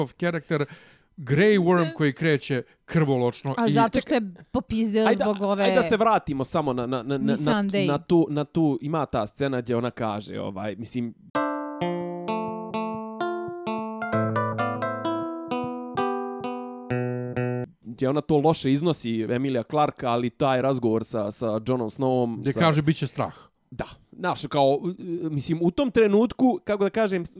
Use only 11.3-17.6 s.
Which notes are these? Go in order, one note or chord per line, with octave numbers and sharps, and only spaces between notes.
D4 C5 E5
F3
A3
A3
F4
A3
F5
A2 C5 E5
B4 D5
B3 D5 F5
C5 E5
E4
B3
B3 G4
B3
B2
B2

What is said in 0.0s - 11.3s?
of character Grey Worm koji kreće krvoločno. A i, zato što je popizdeo zbog ove... ajde da se vratimo samo na, na, na, na, na, na, tu, na tu, ima ta scena gdje ona kaže, ovaj, mislim,